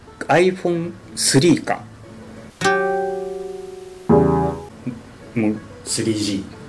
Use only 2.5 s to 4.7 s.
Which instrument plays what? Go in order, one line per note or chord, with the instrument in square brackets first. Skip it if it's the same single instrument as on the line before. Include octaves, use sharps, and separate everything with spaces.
[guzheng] F#3 G4
[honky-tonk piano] E2 C#3 G3